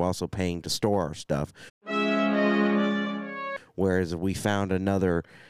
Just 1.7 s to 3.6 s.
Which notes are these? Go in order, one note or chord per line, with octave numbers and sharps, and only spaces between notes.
F3 G#3 C#4 E5
D#5
D5
C#5